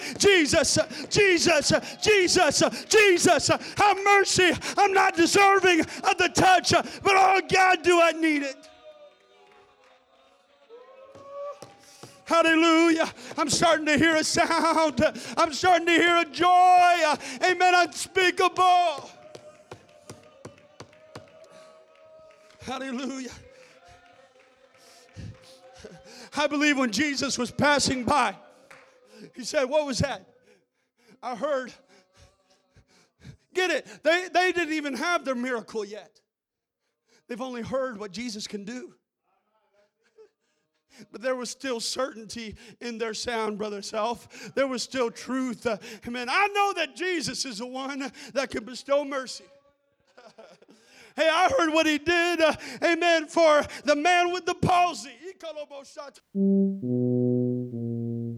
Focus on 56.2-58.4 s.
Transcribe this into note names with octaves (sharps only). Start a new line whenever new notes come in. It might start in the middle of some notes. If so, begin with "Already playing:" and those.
G3
B2
A#2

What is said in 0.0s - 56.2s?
Jesus, uh, Jesus, uh, Jesus, uh, Jesus, have mercy. I'm not deserving of the touch, but oh God, do I need it. Hallelujah. I'm starting to hear a sound. I'm starting to hear a joy. Amen. Unspeakable. Hallelujah. I believe when Jesus was passing by, he said, What was that? I heard. Get it? They, they didn't even have their miracle yet. They've only heard what Jesus can do but there was still certainty in their sound, brother self. There was still truth. Amen. I know that Jesus is the one that can bestow mercy. hey, I heard what he did, uh, amen, for the man with the palsy.